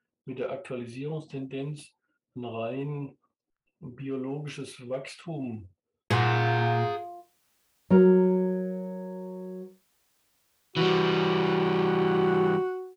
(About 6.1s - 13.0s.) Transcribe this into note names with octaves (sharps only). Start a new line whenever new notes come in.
A#2 G#4 F#5
F#3 A#4
E3 G3 F#4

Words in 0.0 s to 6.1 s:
mit der Aktualisierungstendenz ein rein biologisches Wachstum